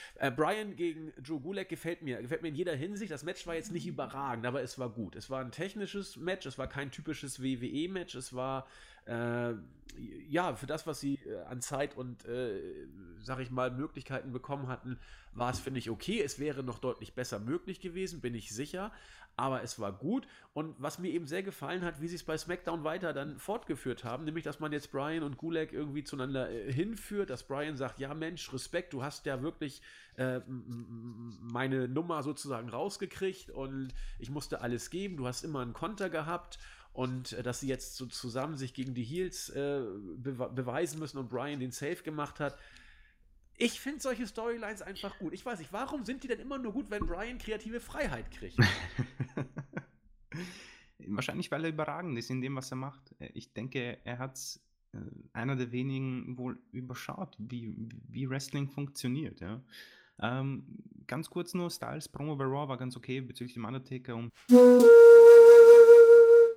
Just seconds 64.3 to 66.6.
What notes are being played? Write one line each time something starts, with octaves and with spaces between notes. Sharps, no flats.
B3
A#4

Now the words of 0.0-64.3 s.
Äh, Brian gegen Drew Gulak gefällt mir, gefällt mir in jeder Hinsicht. Das Match war jetzt nicht überragend, aber es war gut. Es war ein technisches Match, es war kein typisches WWE-Match, es war äh, ja, für das, was sie äh, an Zeit und, äh, sag ich mal, Möglichkeiten bekommen hatten, war es, finde ich, okay. Es wäre noch deutlich besser möglich gewesen, bin ich sicher. Aber es war gut. Und was mir eben sehr gefallen hat, wie sie es bei SmackDown weiter dann fortgeführt haben, nämlich, dass man jetzt Brian und Gulag irgendwie zueinander äh, hinführt, dass Brian sagt, ja Mensch, Respekt, du hast ja wirklich äh, meine Nummer sozusagen rausgekriegt und ich musste alles geben, du hast immer einen Konter gehabt und äh, dass sie jetzt so zusammen sich gegen die Heels äh, be beweisen müssen und Brian den Safe gemacht hat. Ich finde solche Storylines einfach gut. Ich weiß nicht, warum sind die denn immer nur gut, wenn Brian kreative Freiheit kriegt? Wahrscheinlich, weil er überragend ist in dem, was er macht. Ich denke, er hat es äh, einer der wenigen wohl überschaut, wie, wie Wrestling funktioniert. Ja. Ähm, ganz kurz nur, Styles Promo bei Raw war ganz okay bezüglich dem Undertaker, um